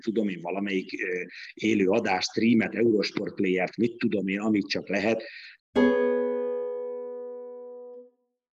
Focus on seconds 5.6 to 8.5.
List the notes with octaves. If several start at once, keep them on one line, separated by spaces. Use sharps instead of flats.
B3 G#4 C#5